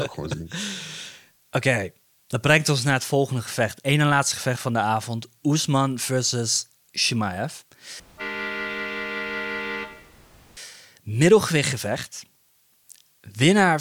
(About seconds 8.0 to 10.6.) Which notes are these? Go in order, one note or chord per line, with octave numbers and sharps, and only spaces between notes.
G#3 D4 G4 A#4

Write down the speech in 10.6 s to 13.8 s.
Middelgewichtgevecht. Winnaar